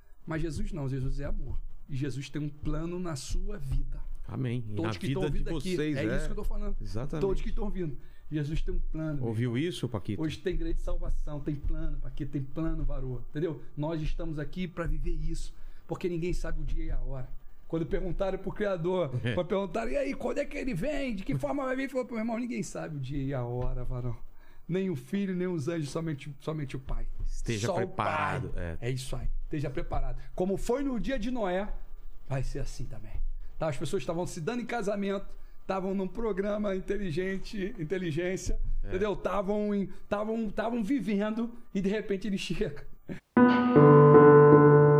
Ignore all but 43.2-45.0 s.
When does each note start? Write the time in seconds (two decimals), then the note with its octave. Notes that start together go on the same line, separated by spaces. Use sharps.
43.37 B3
43.76 D3
44.14 D3
44.52 D3